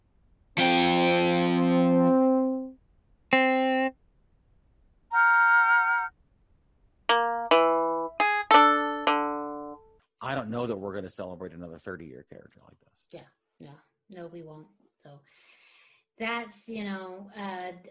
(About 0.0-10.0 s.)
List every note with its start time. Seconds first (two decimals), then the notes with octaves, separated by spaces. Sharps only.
0.58 F3 C4 G5
3.33 C4
5.13 F#5 A#5 F6 G6
7.09 A#3
7.51 E3
8.20 G#4
8.51 D4 A4
9.07 D3